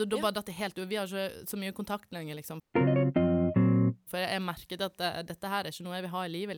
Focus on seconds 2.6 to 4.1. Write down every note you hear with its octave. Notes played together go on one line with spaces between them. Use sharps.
C#3 F#3 C4 F4 A#4
D#5
C#5
F#2 F3 C4 F4 D#5
A#2 F#3 C4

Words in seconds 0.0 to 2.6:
Da, da Ja. bare datt det helt ut. Vi har ikke så mye kontakt lenger, liksom.